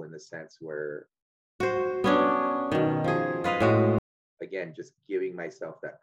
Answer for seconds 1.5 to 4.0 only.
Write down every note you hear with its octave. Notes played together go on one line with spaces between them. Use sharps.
F#4 C5
B3 C#4 D4
B2 D#3
F3 G#4
F4 B4 D#5 F5
A2 G#3 F#4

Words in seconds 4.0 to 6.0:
again, just giving myself that